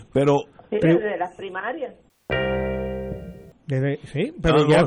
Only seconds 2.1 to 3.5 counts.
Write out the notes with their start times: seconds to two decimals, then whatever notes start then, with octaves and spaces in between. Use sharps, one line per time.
2.30 C2 G4 A#4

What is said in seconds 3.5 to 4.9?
Desde- sí, pero ya no.